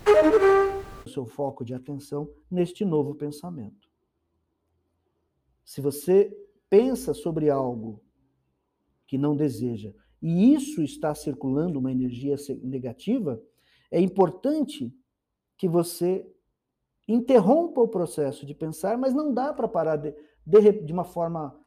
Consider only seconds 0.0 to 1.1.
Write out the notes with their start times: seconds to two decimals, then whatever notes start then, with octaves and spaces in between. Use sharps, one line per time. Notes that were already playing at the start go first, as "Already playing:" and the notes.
0.07 G#4
0.15 D#5
0.23 D#4
0.32 A4
0.40 G4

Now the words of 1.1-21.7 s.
seu foco de atenção neste novo pensamento. Se você pensa sobre algo que não deseja e isso está circulando uma energia negativa, é importante que você interrompa o processo de pensar, mas não dá para parar de, de, de uma forma